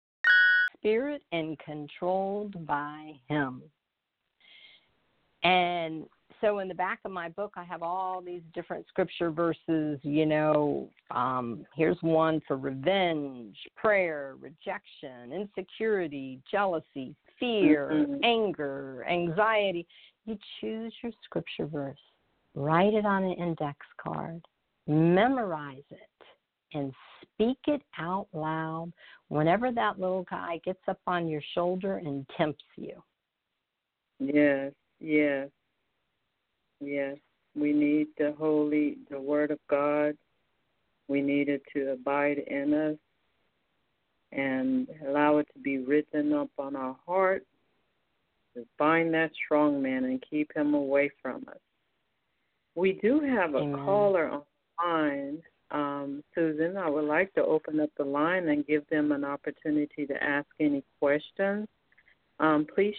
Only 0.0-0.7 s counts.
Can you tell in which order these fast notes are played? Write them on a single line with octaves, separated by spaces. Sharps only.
A#6 F#6 G#6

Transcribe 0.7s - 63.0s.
Spirit and controlled by Him. And so, in the back of my book, I have all these different scripture verses. You know, um, here's one for revenge, prayer, rejection, insecurity, jealousy, fear, Mhm. anger, anxiety. You choose your scripture verse, write it on an index card, memorize it, and speak it out loud whenever that little guy gets up on your shoulder and tempts you. Yes. Yes. Yes. We need the holy, the Word of God. We need it to abide in us and allow it to be written up on our heart to bind that strong man and keep him away from us. We do have a Amen. caller online. Um, Susan, I would like to open up the line and give them an opportunity to ask any questions. Um, please